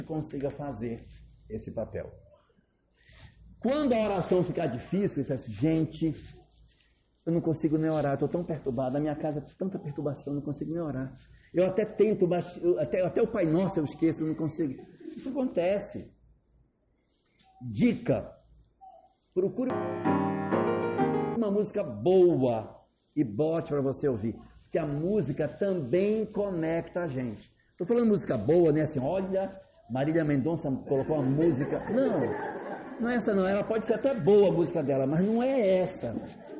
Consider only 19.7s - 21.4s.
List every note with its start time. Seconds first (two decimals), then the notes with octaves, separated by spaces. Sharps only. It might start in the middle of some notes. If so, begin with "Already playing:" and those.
Already playing: A#1 G#2 F3
20.05 G2 D#3 G3 C#4
20.51 A#1 G#2 F3 A#3 C#5
20.67 A#4
20.82 A#4
20.98 F2 D#3 A#3 G4
21.14 G#4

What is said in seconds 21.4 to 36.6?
uma música boa e bote para você ouvir, que a música também conecta a gente. Estou falando música boa, né? Assim, olha, Marília Mendonça colocou uma música. Não, não é essa não. Ela pode ser até boa a música dela, mas não é essa.